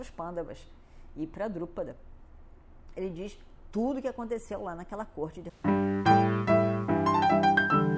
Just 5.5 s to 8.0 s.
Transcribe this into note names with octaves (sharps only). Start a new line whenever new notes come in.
G2 G3
A2 G3 G5
A2 G3 E5
G2 E3 G3
C6
A5
G5
G2 E3 G3 E5
G5
G6
E2 D3 G3 E6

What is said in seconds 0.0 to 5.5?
os Pandavas e para Drúpada. Ele diz tudo o que aconteceu lá naquela corte de